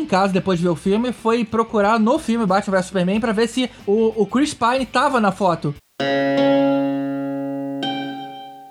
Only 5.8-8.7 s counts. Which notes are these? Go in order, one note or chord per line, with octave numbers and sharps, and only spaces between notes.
C#3
C#4
G5